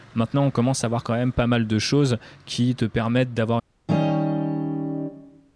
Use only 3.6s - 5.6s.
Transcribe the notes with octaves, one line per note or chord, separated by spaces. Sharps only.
D#3 G3 C#4 D#5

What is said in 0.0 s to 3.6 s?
Maintenant, on commence à avoir quand même pas mal de choses qui te permettent d'avoir